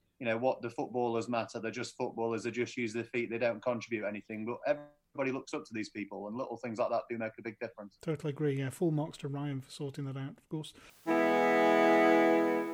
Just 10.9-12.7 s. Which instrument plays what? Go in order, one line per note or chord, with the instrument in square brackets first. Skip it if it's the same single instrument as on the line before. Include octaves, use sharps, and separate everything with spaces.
[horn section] E3 G#3 B3 E4